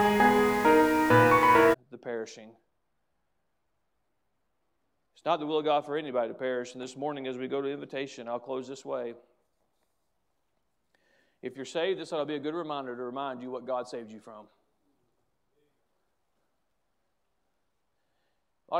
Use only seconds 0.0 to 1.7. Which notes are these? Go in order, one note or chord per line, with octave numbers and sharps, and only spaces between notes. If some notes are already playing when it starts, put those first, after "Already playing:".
Already playing: G#3 G#4 G#5 A#5
B3 G#4 G#5
D#4 A#4 A#5
A#2 B4 B5
C#6
B5
E4 A#4 A#5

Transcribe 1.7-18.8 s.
the perishing. It's not the will of God for anybody to perish. And this morning, as we go to invitation, I'll close this way. If you're saved, this ought to be a good reminder to remind you what God saved you from. Ought